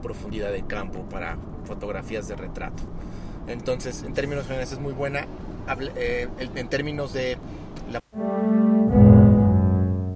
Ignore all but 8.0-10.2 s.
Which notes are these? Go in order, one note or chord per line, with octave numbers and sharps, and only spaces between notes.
G3 A3
G#1 C#2 F#2 A#2 G#3 B3
F#2